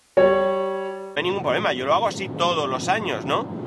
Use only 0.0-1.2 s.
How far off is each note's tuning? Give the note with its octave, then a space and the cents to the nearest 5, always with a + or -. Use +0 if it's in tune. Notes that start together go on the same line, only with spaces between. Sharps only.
G3 -20 C#5 -5